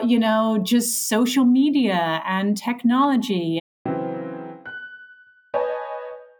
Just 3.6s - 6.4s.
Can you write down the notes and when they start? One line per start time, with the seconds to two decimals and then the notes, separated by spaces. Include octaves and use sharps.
3.85 C#3 E3 F#3 C4
4.66 F#6
5.54 B4 C#5 D#5 G#5 A5 G6